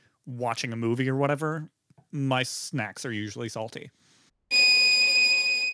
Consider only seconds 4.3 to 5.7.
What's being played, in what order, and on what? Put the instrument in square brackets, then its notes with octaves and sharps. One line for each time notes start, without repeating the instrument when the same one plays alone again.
[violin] D#7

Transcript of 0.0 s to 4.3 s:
watching a movie or whatever, my snacks are usually salty.